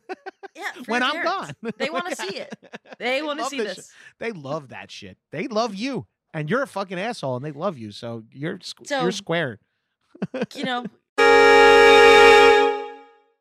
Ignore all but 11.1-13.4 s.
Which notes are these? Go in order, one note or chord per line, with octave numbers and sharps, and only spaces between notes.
C#4 G#4 A#4